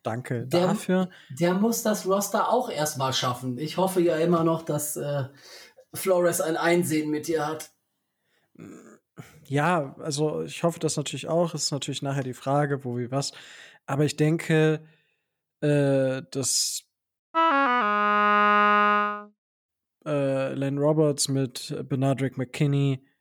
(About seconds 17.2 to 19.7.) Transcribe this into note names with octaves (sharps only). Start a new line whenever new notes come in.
E4
C#4
B3
G#3